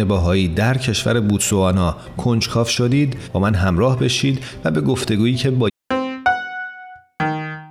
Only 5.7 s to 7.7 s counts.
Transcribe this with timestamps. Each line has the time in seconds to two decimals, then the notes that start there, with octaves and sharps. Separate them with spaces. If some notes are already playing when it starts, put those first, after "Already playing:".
5.90 C4
6.26 F#5
7.20 D#3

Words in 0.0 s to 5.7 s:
باهایی در کشور بوتسوانا کنجکاف شدید با من همراه بشید و به گفتگویی که با